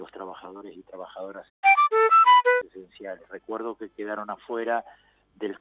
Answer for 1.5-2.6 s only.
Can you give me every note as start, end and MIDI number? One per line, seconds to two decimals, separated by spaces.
1.64 1.76 79
1.77 1.86 86
1.91 2.09 69
2.10 2.23 88
2.26 2.39 83
2.45 2.58 71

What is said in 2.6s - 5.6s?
esenciales. Recuerdo que quedaron afuera del